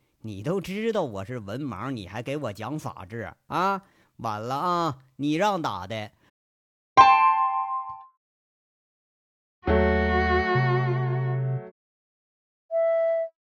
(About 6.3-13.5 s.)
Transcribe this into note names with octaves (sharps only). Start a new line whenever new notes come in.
G5 A5 C6
D#2 F#3 A3 F#4
C3
E5